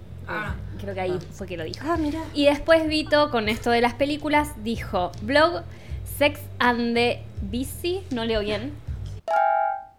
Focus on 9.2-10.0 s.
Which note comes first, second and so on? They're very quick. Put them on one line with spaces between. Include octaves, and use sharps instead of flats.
E5 G#5 F6 G5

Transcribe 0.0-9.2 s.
Ah. Creo que ahí fue que lo dijo. Ah, mira. Y después Vito, con esto de las películas, dijo, blog Sex and the Busy, no leo bien,